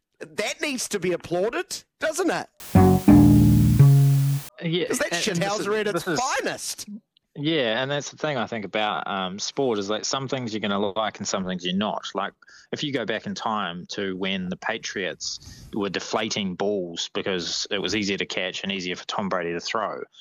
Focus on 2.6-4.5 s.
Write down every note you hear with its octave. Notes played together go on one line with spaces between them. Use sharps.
F#1 F#2 F#3
A#1 D#2 G#3 D4
C#3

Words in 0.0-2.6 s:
that needs to be applauded, doesn't it?